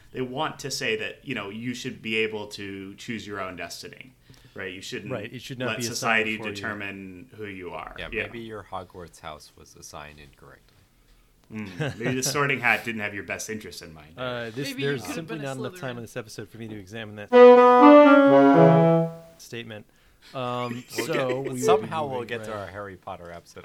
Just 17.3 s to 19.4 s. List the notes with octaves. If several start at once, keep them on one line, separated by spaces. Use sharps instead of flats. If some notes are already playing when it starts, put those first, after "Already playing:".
B3
B3
D4
C#4
C#3
E3